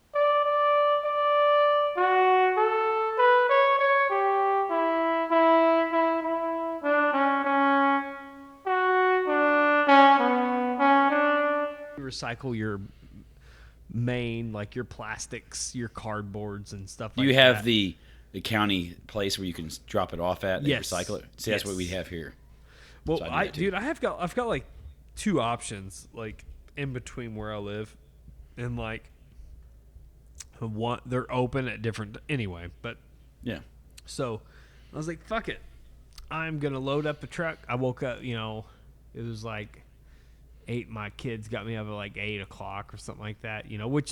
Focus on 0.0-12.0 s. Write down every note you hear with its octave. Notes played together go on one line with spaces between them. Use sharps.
D5
D5
D5
F#4
A4
B4
C#5
C#5
G4
E4
E4
E4
E4
D4
C#4
C#4
F#4
D4
C#4
B3
C#4
D4